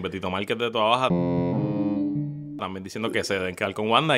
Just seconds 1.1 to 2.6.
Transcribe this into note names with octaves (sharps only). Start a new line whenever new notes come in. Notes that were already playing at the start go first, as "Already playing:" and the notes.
Already playing: F2 F3 C4
C3
C3
A2
G#2 D3
D4
D4
D3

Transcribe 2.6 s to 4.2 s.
también diciendo que se deben quedar con Wanda